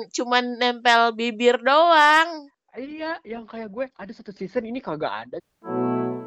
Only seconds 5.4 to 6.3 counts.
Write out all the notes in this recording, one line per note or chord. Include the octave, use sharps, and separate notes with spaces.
B2 F#3 A3 E4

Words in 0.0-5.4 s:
cuman nempel bibir doang. Iya, yang kayak gue ada satu season ini kagak ada